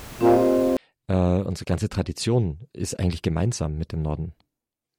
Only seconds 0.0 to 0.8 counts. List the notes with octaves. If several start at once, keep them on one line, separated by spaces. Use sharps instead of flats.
A#2 C4 G4 C5 D#5